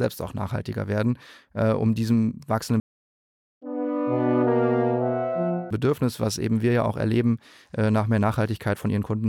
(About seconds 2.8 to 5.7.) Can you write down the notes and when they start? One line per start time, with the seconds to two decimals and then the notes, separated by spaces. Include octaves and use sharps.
3.65 B3 D4
4.09 B2
4.46 A#3
5.00 C5 E5 F#5
5.36 F3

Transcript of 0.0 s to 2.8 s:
selbst auch nachhaltiger werden, äh, um diesem wachsenden